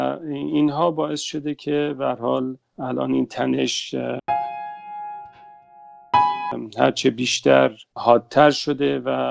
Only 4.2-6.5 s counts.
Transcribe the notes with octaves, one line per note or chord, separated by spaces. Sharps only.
F5 G#5
G#5 B5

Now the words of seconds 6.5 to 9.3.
هرچه بیشتر حادتر شده و